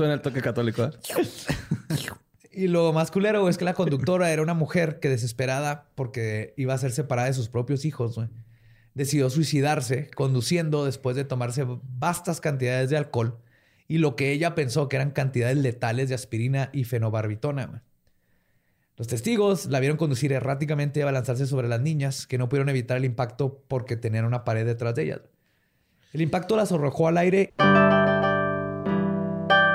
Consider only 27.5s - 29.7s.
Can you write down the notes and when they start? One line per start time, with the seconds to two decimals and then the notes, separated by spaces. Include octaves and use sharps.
27.59 G2 D3 D5 G5
27.75 E5 A5
27.90 D5 G5
28.06 D5 G5
28.22 D5 G5
28.86 G2 E3
29.50 D5 G5